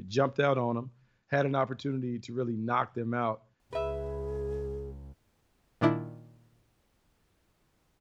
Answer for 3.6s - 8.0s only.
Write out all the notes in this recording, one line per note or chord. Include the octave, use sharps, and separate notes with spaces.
C#2 G#4 B4 E5
A#2 D#3 D4 E4